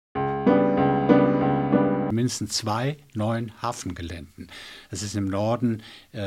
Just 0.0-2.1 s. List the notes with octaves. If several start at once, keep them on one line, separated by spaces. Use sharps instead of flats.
C#2
C#3 G3 B3 D4
C#2
C#3 G3 B3 D4
C#2
C#3 G3 B3 D4